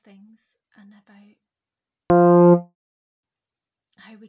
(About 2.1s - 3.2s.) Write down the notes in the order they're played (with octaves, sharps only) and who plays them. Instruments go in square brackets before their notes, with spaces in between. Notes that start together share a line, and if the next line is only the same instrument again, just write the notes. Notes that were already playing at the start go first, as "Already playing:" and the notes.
Already playing: [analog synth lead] F3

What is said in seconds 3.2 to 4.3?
how we